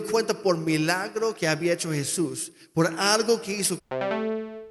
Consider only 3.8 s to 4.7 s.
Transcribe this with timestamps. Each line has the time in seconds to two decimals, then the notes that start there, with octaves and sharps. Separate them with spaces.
3.91 C3
4.01 G3
4.11 A3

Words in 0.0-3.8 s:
cuenta por milagro que había hecho Jesús, por algo que hizo